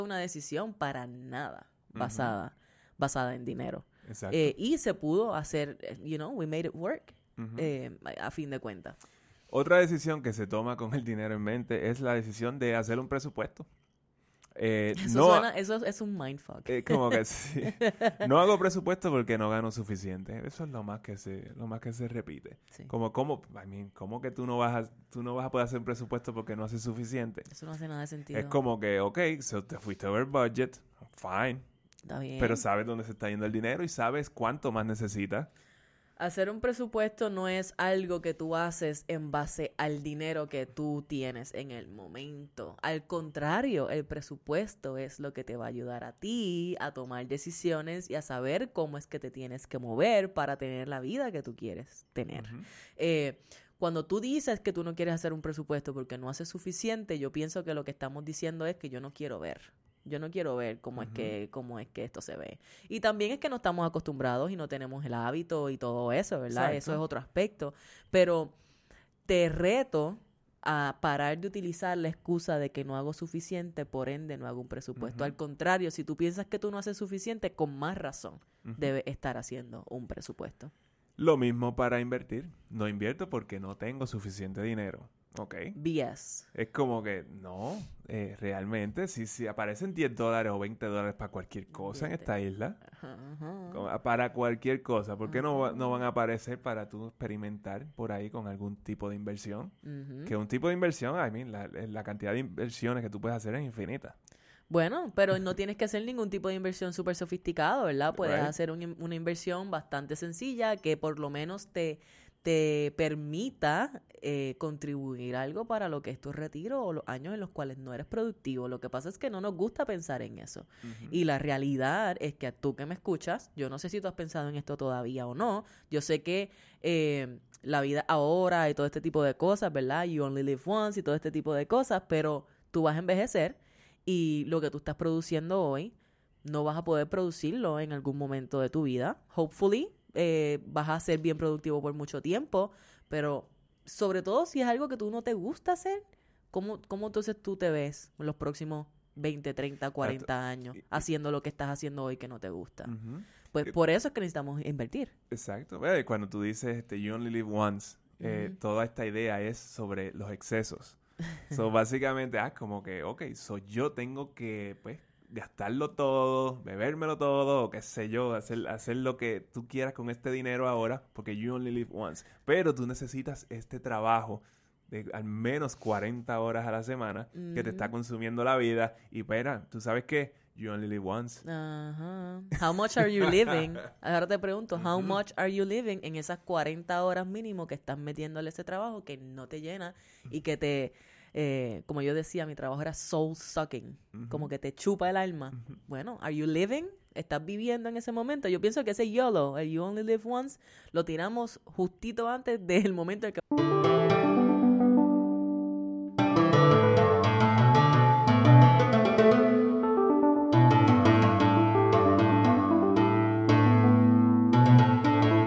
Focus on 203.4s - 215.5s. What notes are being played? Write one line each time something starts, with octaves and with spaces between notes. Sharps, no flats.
D4
D3 E4
G4
E3 G4
A4
G3 G4
D4
B3
D4
B3
B3
D4
G3 D4
E3 E4
D3 B4
A2 A4
B4
G2 A4
A4
A2
A2
B2
D3
B2
A2 B3
B2 D4
E3
B3
A3
G3
A3
B3
A4
G4
D4
D4
D4
B2 E4
A2 D4
G2 B3
A2 E4
G2
A2 D4
E4
G4
G2 A4
D4
A2 E4
D4
G2 B3
D4
E4
G4
A2 E4
A2 D4
B3
B3
B2
B2
A2
A2 D4
A2
E4